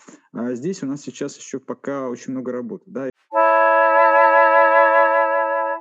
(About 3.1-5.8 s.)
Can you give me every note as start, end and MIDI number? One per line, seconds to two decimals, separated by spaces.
3.32 5.73 64
3.32 5.73 73
3.32 5.73 81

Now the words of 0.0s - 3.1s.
А здесь у нас сейчас еще пока очень много работы, да.